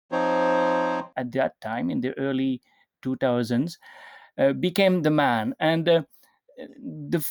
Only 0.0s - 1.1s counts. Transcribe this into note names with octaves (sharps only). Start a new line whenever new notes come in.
F3 C4 D#4 C5 C#5